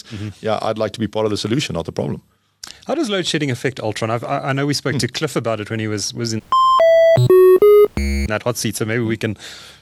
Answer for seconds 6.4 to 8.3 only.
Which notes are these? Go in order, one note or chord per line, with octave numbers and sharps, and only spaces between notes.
C6
E5
B2
F#4
G#4
C#2